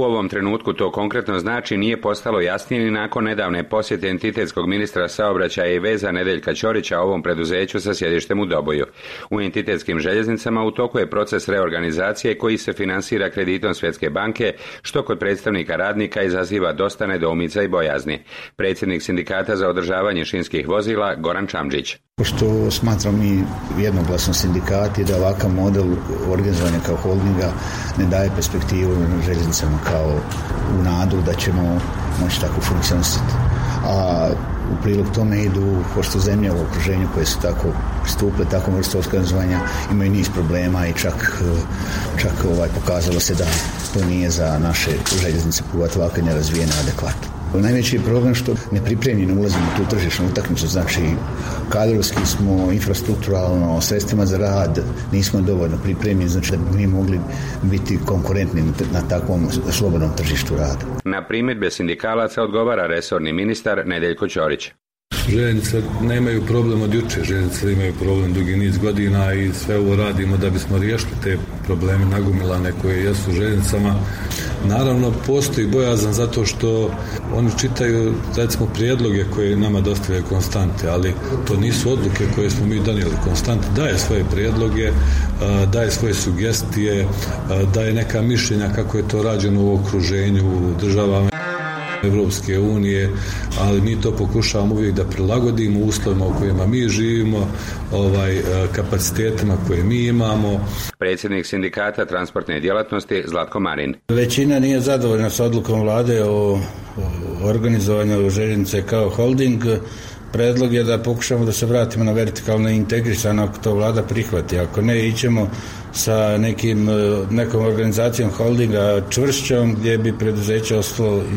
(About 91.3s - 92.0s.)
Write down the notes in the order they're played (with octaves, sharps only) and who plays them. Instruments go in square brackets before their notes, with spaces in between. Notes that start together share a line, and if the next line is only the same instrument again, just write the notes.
[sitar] D#3
F3
D#3
D3
F3